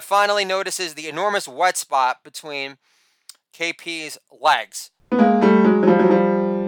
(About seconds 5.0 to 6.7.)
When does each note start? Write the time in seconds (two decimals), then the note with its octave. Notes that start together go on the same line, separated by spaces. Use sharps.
5.12 B3
5.19 G#3 A#3
5.41 G3 A3
5.64 F#3 G#3
5.83 F#3
5.87 F3 G3
5.99 F#3
6.10 F3 G3